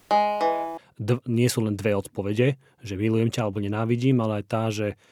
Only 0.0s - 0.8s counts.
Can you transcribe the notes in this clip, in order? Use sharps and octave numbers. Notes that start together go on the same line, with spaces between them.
G#3
E3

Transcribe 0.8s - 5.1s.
dv, nie sú len dve odpovede, že milujem ťa alebo nenávidím, ale aj tá, že